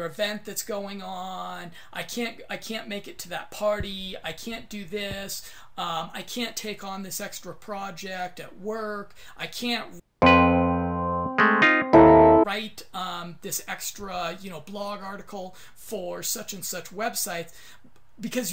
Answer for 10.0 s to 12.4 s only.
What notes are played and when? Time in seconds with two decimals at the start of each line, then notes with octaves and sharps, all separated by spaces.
10.22 F2 C4 B4
11.38 G#3 A3
11.62 D#4 F4
11.93 D#2 E4 A4 A#5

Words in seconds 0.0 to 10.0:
event that's going on. I can't I can't make it to that party. I can't do this. Um, I can't take on this extra project at work. I can't